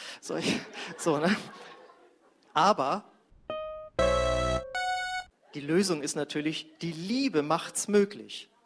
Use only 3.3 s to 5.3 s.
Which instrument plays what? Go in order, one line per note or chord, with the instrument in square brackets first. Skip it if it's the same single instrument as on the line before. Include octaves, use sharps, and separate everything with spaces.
[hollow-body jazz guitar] D#5
[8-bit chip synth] B1 E5 [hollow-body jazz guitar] C5 C#5
[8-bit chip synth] F#5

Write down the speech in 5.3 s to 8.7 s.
die Lösung ist natürlich, die Liebe macht's möglich.